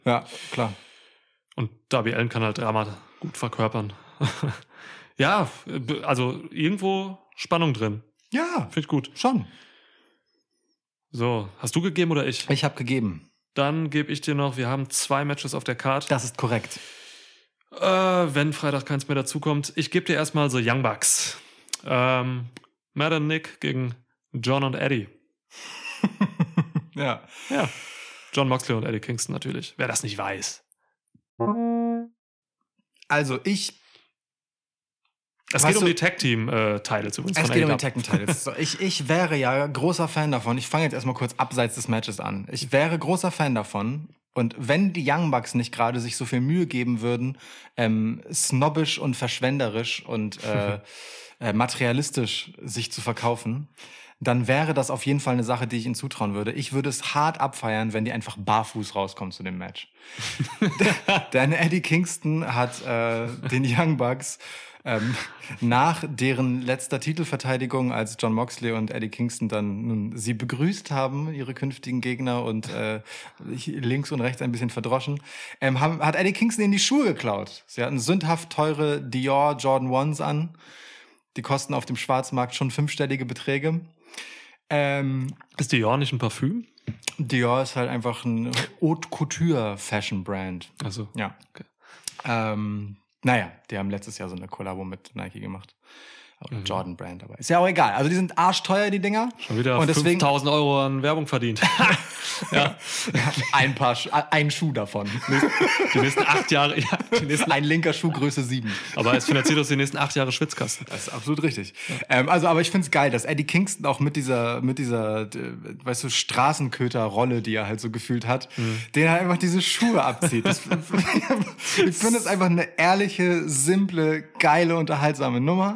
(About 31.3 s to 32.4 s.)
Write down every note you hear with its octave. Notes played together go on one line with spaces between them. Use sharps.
A#2
G#3
A#3